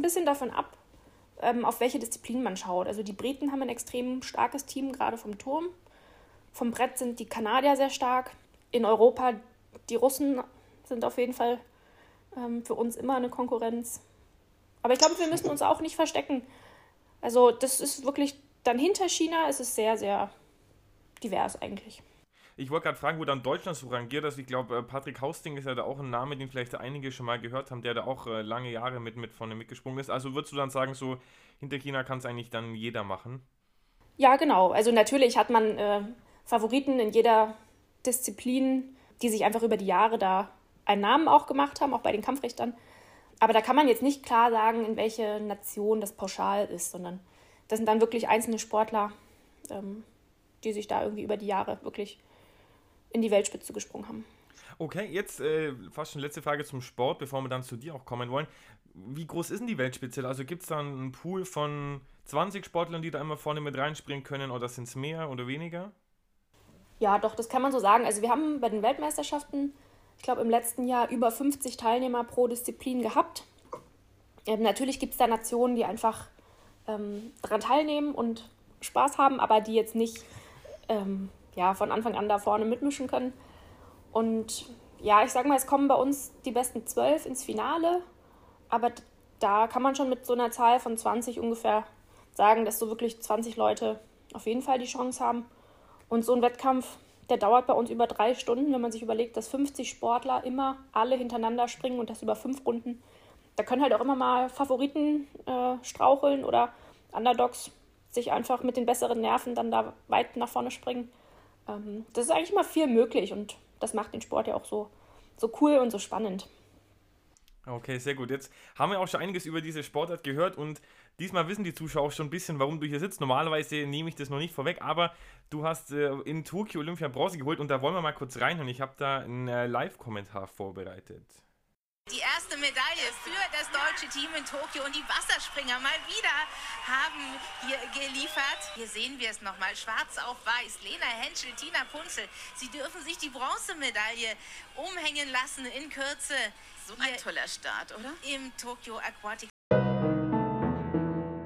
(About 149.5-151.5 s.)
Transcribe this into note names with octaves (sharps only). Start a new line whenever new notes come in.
C2 B4 D#5
D#3
A3
E2
E3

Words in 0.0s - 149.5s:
bisschen davon ab, ähm, auf welche Disziplin man schaut. Also die Briten haben ein extrem starkes Team, gerade vom Turm. Vom Brett sind die Kanadier sehr stark. In Europa die Russen sind auf jeden Fall ähm, für uns immer eine Konkurrenz. Aber ich glaube, wir müssen uns auch nicht verstecken. Also das ist wirklich, dann hinter China ist es sehr, sehr divers eigentlich. Ich wollte gerade fragen, wo dann Deutschland so rangiert. Also ich glaube, äh, Patrick Hausting ist ja da auch ein Name, den vielleicht einige schon mal gehört haben, der da auch äh, lange Jahre mit, mit vorne mitgesprungen ist. Also würdest du dann sagen, so hinter China kann es eigentlich dann jeder machen? Ja, genau. Also natürlich hat man äh, Favoriten in jeder Disziplin, die sich einfach über die Jahre da einen Namen auch gemacht haben, auch bei den Kampfrichtern. Aber da kann man jetzt nicht klar sagen, in welche Nation das pauschal ist, sondern das sind dann wirklich einzelne Sportler, ähm, die sich da irgendwie über die Jahre wirklich in die Weltspitze gesprungen haben. Okay, jetzt äh, fast schon letzte Frage zum Sport, bevor wir dann zu dir auch kommen wollen. Wie groß ist denn die Weltspitze? Also gibt es da einen Pool von 20 Sportlern, die da immer vorne mit reinspringen können oder sind es mehr oder weniger? Ja, doch, das kann man so sagen. Also wir haben bei den Weltmeisterschaften, ich glaube im letzten Jahr über 50 Teilnehmer pro Disziplin gehabt. Ähm, natürlich gibt es da Nationen, die einfach ähm, daran teilnehmen und Spaß haben, aber die jetzt nicht ähm, ja, von Anfang an da vorne mitmischen können. Und ja, ich sag mal, es kommen bei uns die besten zwölf ins Finale, aber da kann man schon mit so einer Zahl von 20 ungefähr sagen, dass so wirklich 20 Leute auf jeden Fall die Chance haben. Und so ein Wettkampf, der dauert bei uns über drei Stunden, wenn man sich überlegt, dass 50 Sportler immer alle hintereinander springen und das über fünf Runden. Da können halt auch immer mal Favoriten äh, straucheln oder Underdogs sich einfach mit den besseren Nerven dann da weit nach vorne springen. Ähm, das ist eigentlich immer viel möglich und das macht den Sport ja auch so, so cool und so spannend. Okay, sehr gut. Jetzt haben wir auch schon einiges über diese Sportart gehört und diesmal wissen die Zuschauer auch schon ein bisschen, warum du hier sitzt. Normalerweise nehme ich das noch nicht vorweg, aber du hast äh, in Tokio Olympia Bronze geholt und da wollen wir mal kurz reinhören. Ich habe da einen äh, Live-Kommentar vorbereitet. Die erste Medaille für das deutsche Team in Tokio und die Wasserspringer mal wieder haben hier geliefert. Hier sehen wir es nochmal schwarz auf weiß. Lena Henschel, Tina Punzel. Sie dürfen sich die Bronzemedaille umhängen lassen in Kürze. So ein toller Start, oder? Im Tokyo Aquatic